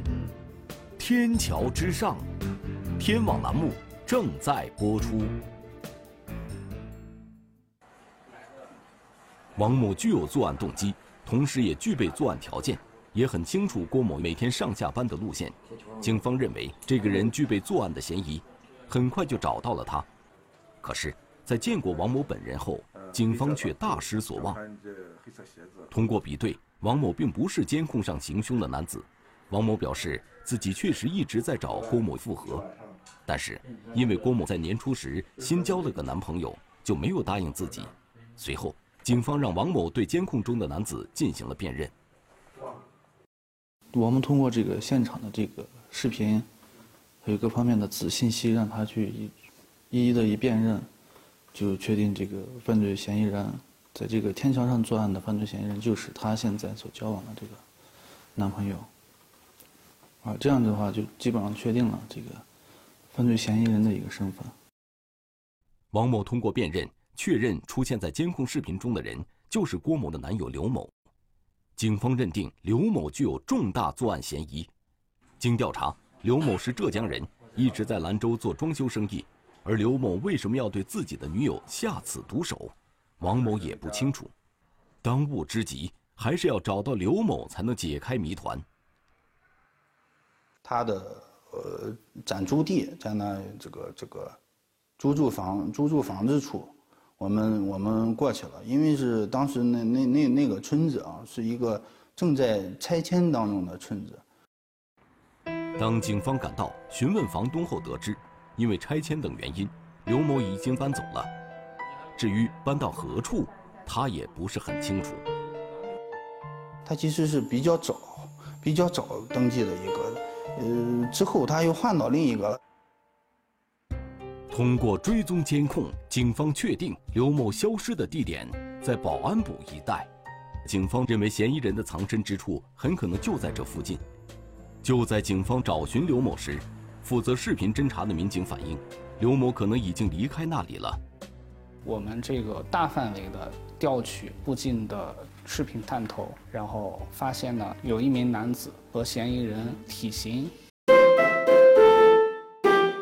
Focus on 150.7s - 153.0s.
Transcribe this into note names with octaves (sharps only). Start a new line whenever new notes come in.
C5
E5
C5
A4
G4